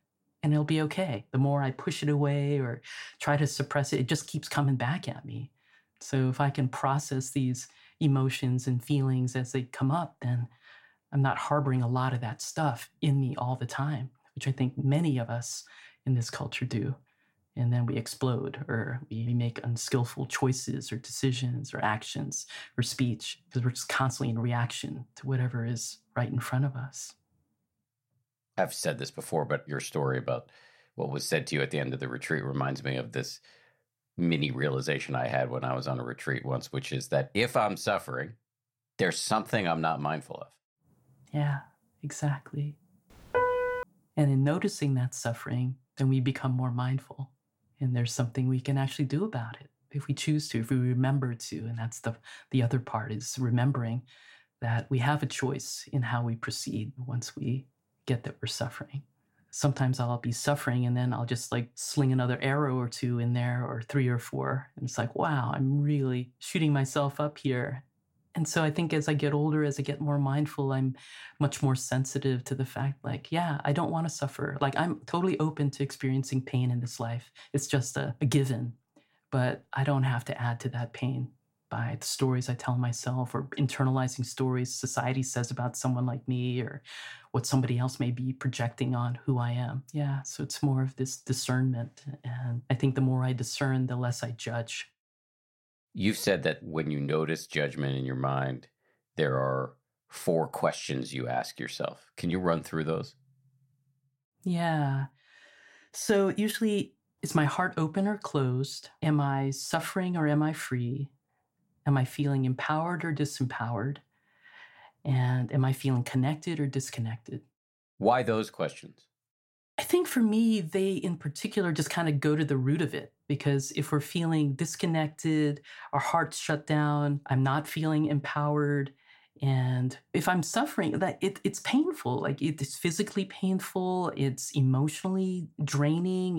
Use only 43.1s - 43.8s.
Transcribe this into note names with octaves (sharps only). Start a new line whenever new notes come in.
B4